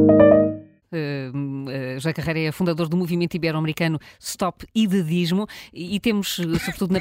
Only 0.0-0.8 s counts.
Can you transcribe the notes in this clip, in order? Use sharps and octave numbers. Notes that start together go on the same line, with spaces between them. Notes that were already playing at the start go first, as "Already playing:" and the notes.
Already playing: G#2 D#3 A#3 D#4
D#5
D5
D#5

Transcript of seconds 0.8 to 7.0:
Uh, uh, José Carreira é fundador do movimento ibero-americano Stop Idadismo e, e, temos, sobretudo na